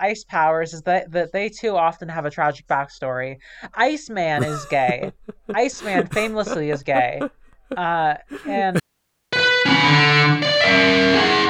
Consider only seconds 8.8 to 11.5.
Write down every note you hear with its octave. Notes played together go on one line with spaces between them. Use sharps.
B4
C#4 B5
D3
D5
A#4 E5
G#4 F#5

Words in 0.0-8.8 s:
ice powers is that that they too often have a tragic backstory. Iceman is gay. Iceman famously is gay. Uh, and